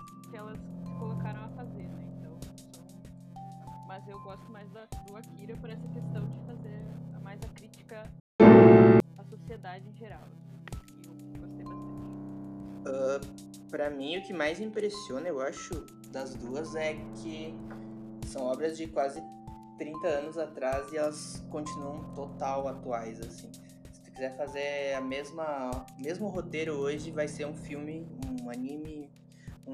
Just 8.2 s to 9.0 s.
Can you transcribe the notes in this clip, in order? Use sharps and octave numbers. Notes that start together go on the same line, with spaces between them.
C2 A#2 F#3 A3 A4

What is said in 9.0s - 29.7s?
à sociedade em geral. Uh, ah, para mim, o que mais impressiona, eu acho, das duas é que são obras de quase 30 anos atrás e elas continuam total atuais, assim. Se tu quiser fazer a mesma mesmo roteiro hoje, vai ser um filme, um anime, um